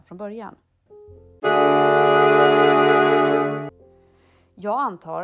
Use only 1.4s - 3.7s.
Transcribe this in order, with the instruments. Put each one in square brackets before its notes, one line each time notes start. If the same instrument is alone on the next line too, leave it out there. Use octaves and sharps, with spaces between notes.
[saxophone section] D3 A3 D4 F#4 G#4